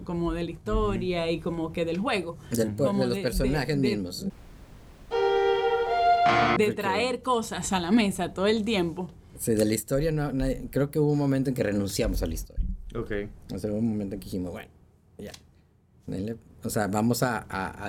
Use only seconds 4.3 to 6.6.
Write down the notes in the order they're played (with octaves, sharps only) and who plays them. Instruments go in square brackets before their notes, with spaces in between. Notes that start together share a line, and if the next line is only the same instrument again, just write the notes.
[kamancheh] G4 A#4
F5
[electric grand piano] D2 A#2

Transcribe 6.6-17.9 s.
De, traer cosas a la mesa todo el tiempo. Sí, de la historia no, creo que hubo un momento en que renunciamos a la historia. Ok. O sea, hubo un momento en que dijimos, bueno, ya. O sea, vamos a, a,